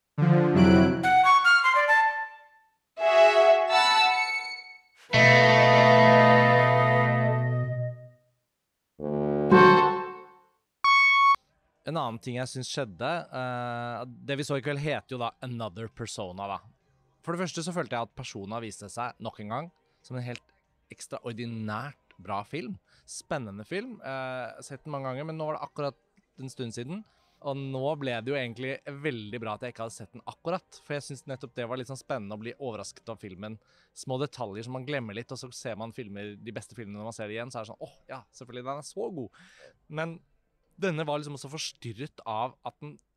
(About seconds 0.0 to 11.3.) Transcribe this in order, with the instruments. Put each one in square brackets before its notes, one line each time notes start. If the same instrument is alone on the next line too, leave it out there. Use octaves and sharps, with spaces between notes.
[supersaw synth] D3 F3
F2 C3 F#3 E4 F#6 D7
[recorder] F#5
C#6
F6
C6
D5
A5
[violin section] F#4 G#4 E5
F#5 A5 B5 E6
C#7
[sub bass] B2 [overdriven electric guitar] A3 [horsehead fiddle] B4 F5 [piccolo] D#5
[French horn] D2
[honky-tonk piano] F#3 [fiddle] F#4 A4 [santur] C5
[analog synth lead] C#6